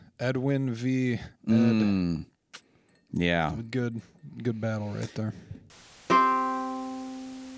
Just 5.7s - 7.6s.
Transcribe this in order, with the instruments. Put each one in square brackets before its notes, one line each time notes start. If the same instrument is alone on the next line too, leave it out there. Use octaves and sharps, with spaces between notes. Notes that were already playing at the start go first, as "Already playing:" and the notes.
[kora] C4 G4 C5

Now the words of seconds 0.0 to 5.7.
Edwin v. Ed. Mm. Yeah. Good, good battle right there.